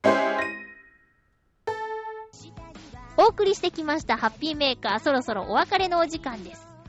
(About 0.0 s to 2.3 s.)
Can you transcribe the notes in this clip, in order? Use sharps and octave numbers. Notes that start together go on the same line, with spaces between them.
G#3 C#4 E4 G4 C5 G#5
A#6 D#7
A4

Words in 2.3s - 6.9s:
お送りしてきましたハッピーメーカー、そろそろお別れのお時間です。